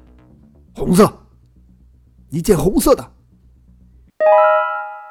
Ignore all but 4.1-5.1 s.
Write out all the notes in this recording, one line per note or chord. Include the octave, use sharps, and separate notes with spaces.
D#5
G#5
B5
E6
F6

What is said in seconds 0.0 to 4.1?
：“红色。”一件红色的，